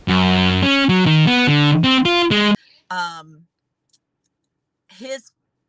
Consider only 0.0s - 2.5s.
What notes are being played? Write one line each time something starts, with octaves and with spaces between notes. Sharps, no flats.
F#2
C#4
F#3
D#3
B3
D3
C4
F4
G#3